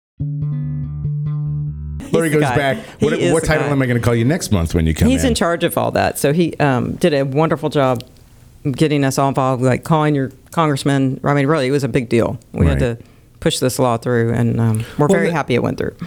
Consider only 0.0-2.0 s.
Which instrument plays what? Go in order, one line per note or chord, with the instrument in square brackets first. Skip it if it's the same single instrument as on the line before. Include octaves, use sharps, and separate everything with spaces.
[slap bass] D3 C#4
D3
B3
D2
D3
D3
D3
D2
D2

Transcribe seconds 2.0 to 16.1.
He's Lori the goes guy. back. He What, is what title guy. am I going to call you next month when you come he's in? in charge of all that. So he um, did a wonderful job getting us all involved, like calling your congressman. I mean, really, it was a big deal. We had to push this law through, and um, we're Well, very the- happy it went through.